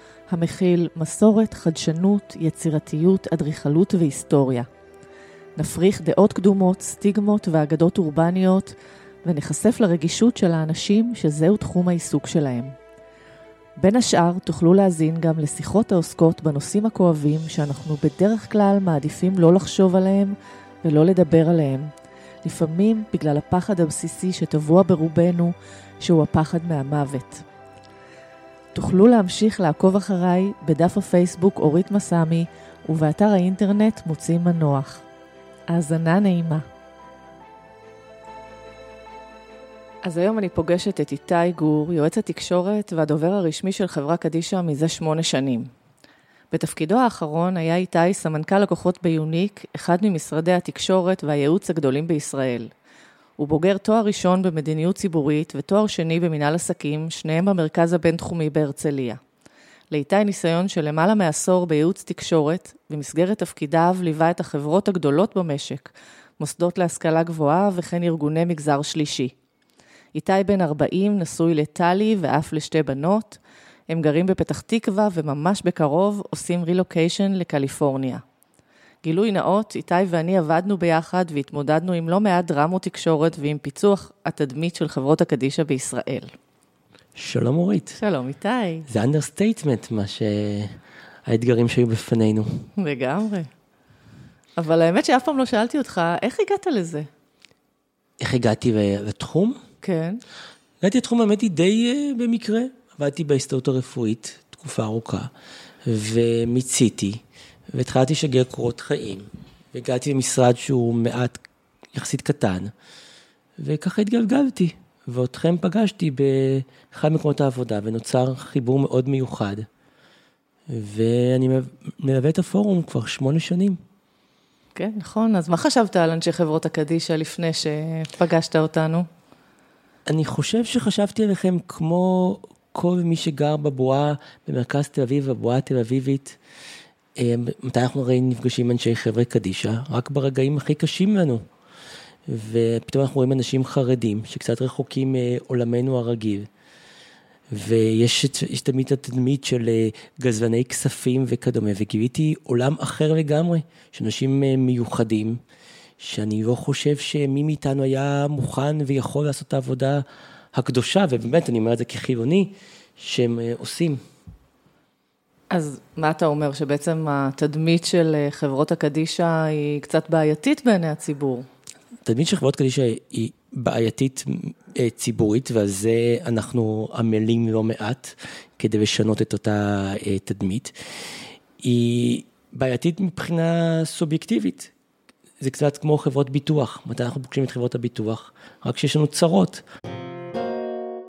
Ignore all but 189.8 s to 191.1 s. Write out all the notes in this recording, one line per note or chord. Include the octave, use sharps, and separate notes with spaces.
C3 F3
A#3 F#4 C5 D#5 F5